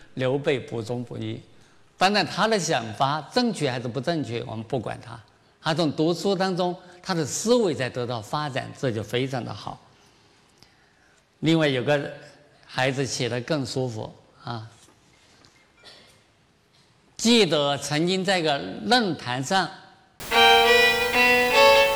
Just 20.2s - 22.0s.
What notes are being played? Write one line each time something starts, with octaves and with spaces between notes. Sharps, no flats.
A#3 G5
B4
B3 B5
A4 C#5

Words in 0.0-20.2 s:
刘备不忠不义。当然，他的想法正确还是不正确，我们不管他。他从读书当中，他的思维在得到发展，这就非常的好。另外，有个孩子写的更舒服啊。记得曾经在一个论坛上